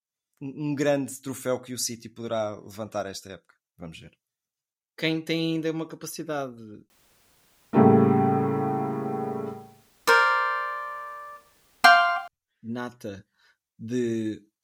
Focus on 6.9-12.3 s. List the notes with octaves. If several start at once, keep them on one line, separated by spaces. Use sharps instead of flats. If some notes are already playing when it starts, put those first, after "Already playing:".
A2 C#3 G3 A3 A#3
A#4 C5 D5
F5 G5 C6 D6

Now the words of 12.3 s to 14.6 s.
nata de